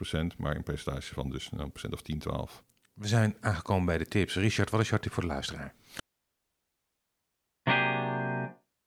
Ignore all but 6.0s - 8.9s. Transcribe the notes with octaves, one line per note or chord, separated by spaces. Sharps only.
C3 F#3 A#3 D4 G4 G#4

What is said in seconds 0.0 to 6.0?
45%, maar in percentages van dus een procent of 10, 12. We zijn aangekomen bij de tips. Richard, wat is jouw tip voor de luisteraar?